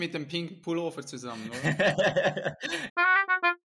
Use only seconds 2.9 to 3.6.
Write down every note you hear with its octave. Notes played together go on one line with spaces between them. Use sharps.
F4
F#4
G4
F#4
F4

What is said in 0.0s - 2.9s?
mit dem pinken Pullover zusammen, oder?